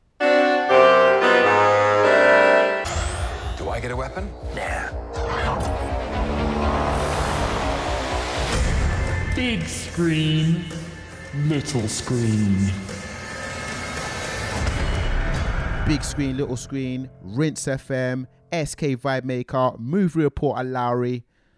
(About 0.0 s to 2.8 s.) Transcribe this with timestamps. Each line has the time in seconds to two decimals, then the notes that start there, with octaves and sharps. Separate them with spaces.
0.20 C4 D4 F#4
0.68 F#2 C3 G4
1.22 F#3 G3 B3 C4 D#4 F4
1.42 G#2
2.03 G3 A3 C4 D4 E4 A#4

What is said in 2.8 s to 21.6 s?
Do I get a weapon? Nah. Big screen, little screen. Big screen, little screen, Rinse FM, SK Vibemaker, Movie Reporter Lowery.